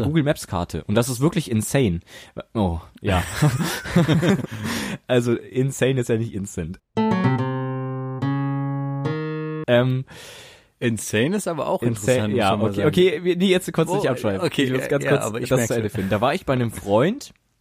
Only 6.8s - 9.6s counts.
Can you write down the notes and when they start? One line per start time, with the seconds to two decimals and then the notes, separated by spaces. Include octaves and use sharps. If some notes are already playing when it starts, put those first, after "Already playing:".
6.97 A3
7.11 F#3
7.24 C3
7.38 C3
8.22 C#3
9.05 D#3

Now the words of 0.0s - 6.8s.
eine Google Maps Karte. Und das ist wirklich insane. Oh, ja. also insane ist ja nicht instant.